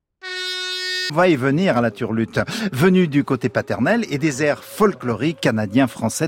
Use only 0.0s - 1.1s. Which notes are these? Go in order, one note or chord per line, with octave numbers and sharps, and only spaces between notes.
F#4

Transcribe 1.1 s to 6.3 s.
va y venir à la turlute. Venue du côté paternel et des airs folkloriques canadiens-français